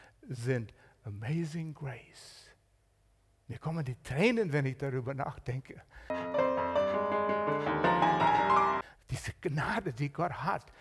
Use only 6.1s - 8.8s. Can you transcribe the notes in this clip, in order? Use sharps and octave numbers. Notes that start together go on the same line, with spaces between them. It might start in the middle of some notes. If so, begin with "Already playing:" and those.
Already playing: F2 D#5
F2
D5
F2 C5
F2
G2 D5
G#3
G#3
G#3
D3
D#2
F3 A#5
D#2 G#5
A#1 A#5
G#5
G3 A#5
C6
D6